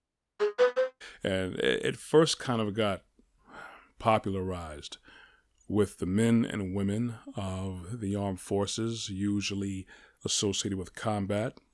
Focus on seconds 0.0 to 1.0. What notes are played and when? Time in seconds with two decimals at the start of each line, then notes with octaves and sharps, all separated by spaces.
0.40 G#4
0.59 B4
0.77 C5